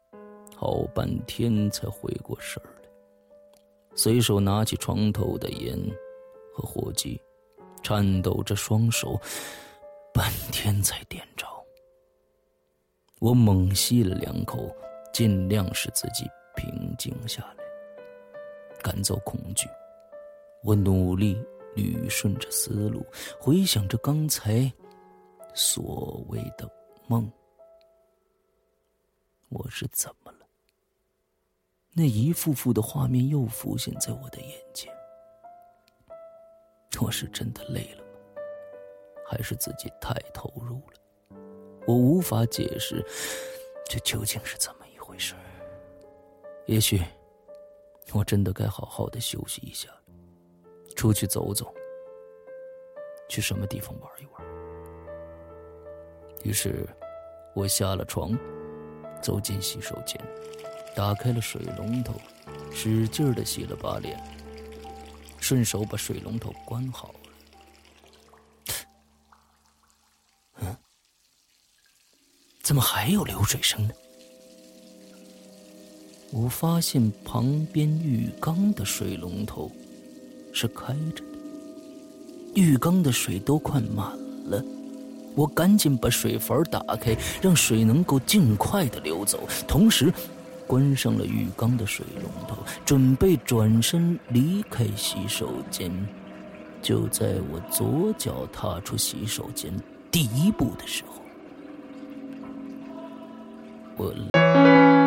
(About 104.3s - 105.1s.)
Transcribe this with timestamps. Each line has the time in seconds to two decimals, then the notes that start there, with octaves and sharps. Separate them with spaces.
104.34 E3 C#5
104.55 C#4
104.65 B4
104.75 C#4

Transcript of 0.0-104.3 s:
好半天才回过神儿来，随手拿起床头的烟和火机，颤抖着双手，半天才点着。我猛吸了两口，尽量使自己。平静下来，赶走恐惧。我努力捋顺着思路，回想着刚才所谓的梦。我是怎么了？那一幅幅的画面又浮现在我的眼前。我是真的累了吗？还是自己太投入了？我无法解释，这究竟是怎么一回事？也许，我真的该好好的休息一下，出去走走，去什么地方玩一玩。于是，我下了床，走进洗手间，打开了水龙头，使劲的洗了把脸，顺手把水龙头关好了。嗯，怎么还有流水声呢？我发现旁边浴缸的水龙头是开着的，浴缸的水都快满了。我赶紧把水阀打开，让水能够尽快的流走，同时关上了浴缸的水龙头，准备转身离开洗手间。就在我左脚踏出洗手间第一步的时候，我